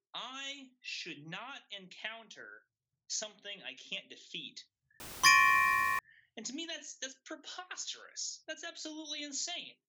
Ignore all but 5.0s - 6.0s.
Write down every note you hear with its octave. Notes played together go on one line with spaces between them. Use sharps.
C6 C#6 A6 A#6 D7 D#7